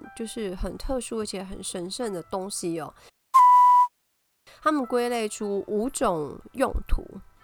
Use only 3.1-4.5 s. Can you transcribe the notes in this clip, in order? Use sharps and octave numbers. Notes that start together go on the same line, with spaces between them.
C6
B5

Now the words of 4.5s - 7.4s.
他们归类出五种用途，